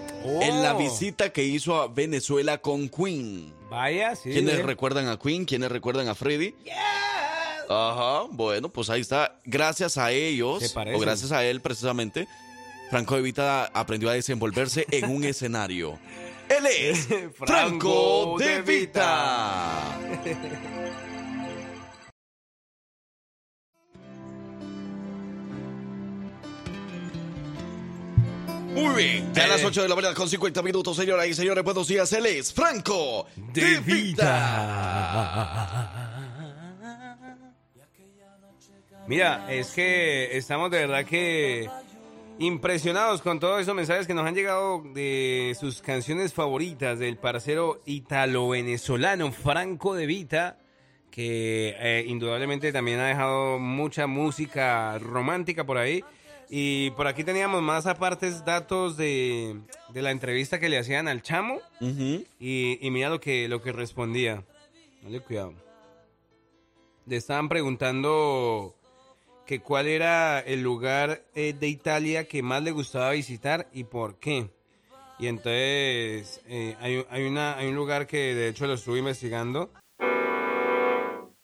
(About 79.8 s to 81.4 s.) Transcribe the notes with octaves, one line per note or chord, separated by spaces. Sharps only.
F#2 A2 G3 B3 F#4 B4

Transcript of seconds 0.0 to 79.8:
Oh. En la visita que hizo a Venezuela con Queen. Vaya, sí. ¿Quiénes recuerdan a Queen? ¿Quiénes recuerdan a Freddie? Ajá, bueno, pues ahí está. Gracias a ellos, o gracias a él precisamente, Franco De Vita aprendió a desenvolverse en un escenario. Él es Franco De Vita. Muy bien, ya a las 8 de la mañana con 50 minutos, señoras y señores, buenos días. Él es Franco De Vita. Mira, es que estamos de verdad que impresionados con todos esos mensajes que nos han llegado de sus canciones favoritas del parcero italo-venezolano Franco De Vita, que eh, indudablemente también ha dejado mucha música romántica por ahí. Y por aquí teníamos más apartes datos de, de la entrevista que le hacían al chamo. Y, y mira lo que, lo que respondía. Dale cuidado. Le estaban preguntando que cuál era el lugar eh, de Italia que más le gustaba visitar y por qué. Y entonces eh, hay, hay, una, hay un lugar que de hecho lo estuve investigando.